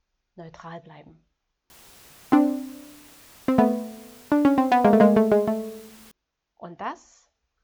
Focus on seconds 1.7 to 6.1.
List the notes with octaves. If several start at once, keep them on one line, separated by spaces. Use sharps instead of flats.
C4 D4
C4
A3 B3
D4
C#4
C4
B3
G#3 A#3
A3
G#3 A#3
A3
G#3
A3